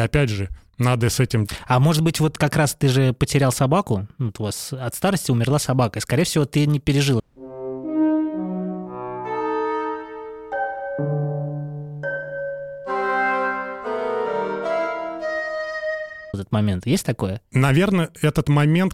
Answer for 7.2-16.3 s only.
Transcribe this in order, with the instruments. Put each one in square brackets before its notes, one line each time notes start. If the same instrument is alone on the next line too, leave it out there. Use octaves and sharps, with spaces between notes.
[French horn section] C3
D#4
F#3
[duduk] B2
[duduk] D#4 [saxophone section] A4
[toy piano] C#5 G5
[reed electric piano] D3
[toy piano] C#5
[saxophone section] G3 C4 [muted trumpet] C5
[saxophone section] B2 A3 B3 [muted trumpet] A#4
[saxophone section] D#3 G3
[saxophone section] E4 [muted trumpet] F5
[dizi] D#5